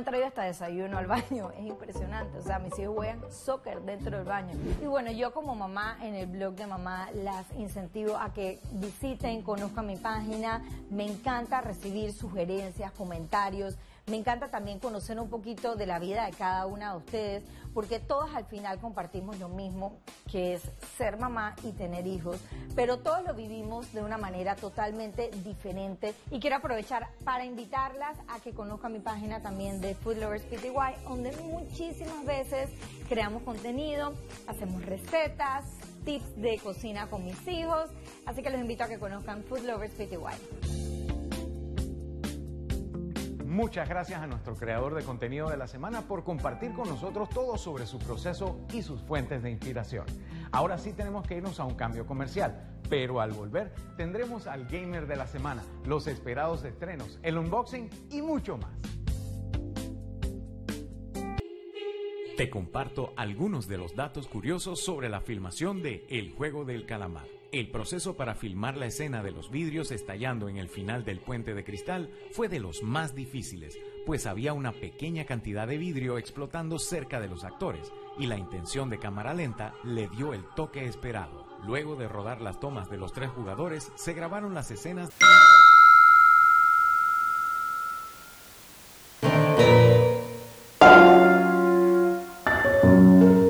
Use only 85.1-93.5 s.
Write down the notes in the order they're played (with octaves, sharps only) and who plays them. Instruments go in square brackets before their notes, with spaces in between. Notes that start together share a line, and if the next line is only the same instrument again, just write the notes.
[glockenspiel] E6 F6 C7
[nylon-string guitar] D3 D#3 C4
F2 A#2 A#4 B4
[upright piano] F#3 C#4 F4 [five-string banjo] F5 [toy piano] F#5
[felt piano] A6
C#5
F#2
A#4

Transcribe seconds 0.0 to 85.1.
han traído hasta desayuno al baño, es impresionante. O sea, mis hijos juegan soccer dentro del baño. Y bueno, yo como mamá en el blog de mamá las incentivo a que visiten, conozcan mi página. Me encanta recibir sugerencias, comentarios. Me encanta también conocer un poquito de la vida de cada una de ustedes, porque todas al final compartimos lo mismo, que es ser mamá y tener hijos, pero todos lo vivimos de una manera totalmente diferente. Y quiero aprovechar para invitarlas a que conozcan mi página también de Food Lovers PTY, donde muchísimas veces creamos contenido, hacemos recetas, tips de cocina con mis hijos, así que los invito a que conozcan Food Lovers PTY. Muchas gracias a nuestro creador de contenido de la semana por compartir con nosotros todo sobre su proceso y sus fuentes de inspiración. Ahora sí tenemos que irnos a un cambio comercial, pero al volver tendremos al gamer de la semana, los esperados estrenos, el unboxing y mucho más. Te comparto algunos de los datos curiosos sobre la filmación de El juego del calamar. El proceso para filmar la escena de los vidrios estallando en el final del puente de cristal fue de los más difíciles, pues había una pequeña cantidad de vidrio explotando cerca de los actores, y la intención de cámara lenta le dio el toque esperado. Luego de rodar las tomas de los tres jugadores, se grabaron las escenas